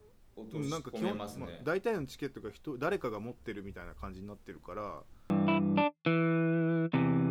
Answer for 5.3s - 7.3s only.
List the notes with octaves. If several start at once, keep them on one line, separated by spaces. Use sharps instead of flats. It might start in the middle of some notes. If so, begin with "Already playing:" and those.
Already playing: G2 E3
E4
D4
E3
E2 C3 E3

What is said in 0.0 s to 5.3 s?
落とし込め本、ますね、まあ、大体のチケットが人誰かが持ってるみたいな感じになってるから